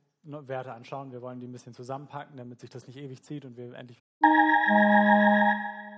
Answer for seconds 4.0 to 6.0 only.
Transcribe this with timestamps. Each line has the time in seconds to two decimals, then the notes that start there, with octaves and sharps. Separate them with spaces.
4.23 D#4 G#5 A#5
4.69 G#3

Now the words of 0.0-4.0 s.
Werte anschauen. Wir wollen die ein bisschen zusammenpacken, damit sich das nicht ewig zieht und wir endlich